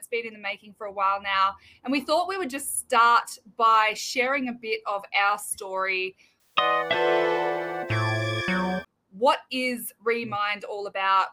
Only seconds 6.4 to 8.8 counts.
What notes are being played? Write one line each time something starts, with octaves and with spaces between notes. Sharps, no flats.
E3 D5 D#5 F#5 C6 D#6
F4 A4 B4 C5 E5
A2 D6 G#6 A6
E2 F#3 G6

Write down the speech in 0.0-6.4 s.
It's been in the making for a while now. And we thought we would just start by sharing a bit of our story.